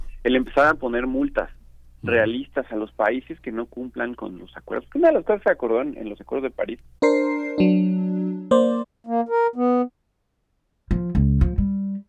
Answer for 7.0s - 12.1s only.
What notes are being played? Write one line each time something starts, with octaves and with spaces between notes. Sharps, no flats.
D4 A#4 C5 C7
F#3 D4
A#3 C5 D5
A#3
A#4
B3
F3
C#2
F3
G3